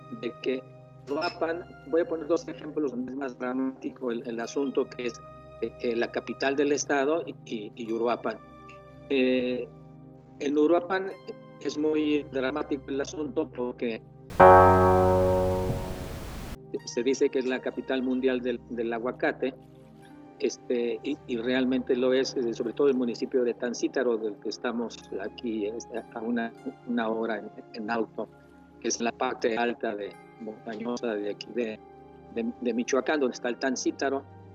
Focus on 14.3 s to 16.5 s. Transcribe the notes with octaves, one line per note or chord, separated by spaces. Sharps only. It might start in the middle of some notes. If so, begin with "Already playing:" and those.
F#2 F#3 G5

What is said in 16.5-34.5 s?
se dice que es la capital mundial del, del aguacate, este, y, realmente lo es, eh, sobre todo el municipio de Tancítaro, del que estamos aquí a una, una hora en, auto, que es la parte alta de montañosa de aquí de, de, Michoacán, donde está el Tancítaro,